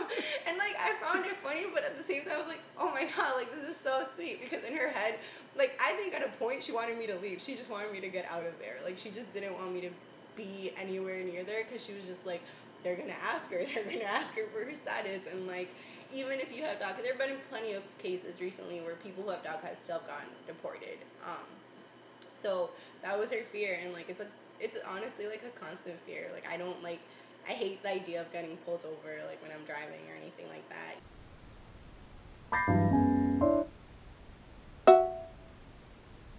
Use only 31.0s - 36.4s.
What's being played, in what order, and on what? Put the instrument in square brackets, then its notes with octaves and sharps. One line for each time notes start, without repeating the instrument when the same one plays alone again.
[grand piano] B5 D6 G6 A6 A#6 C7
G2 E3 F#3
F#2 G#3 B3 G#5
D4 E4 C#5 D5 E5 C6
[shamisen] F#4 E5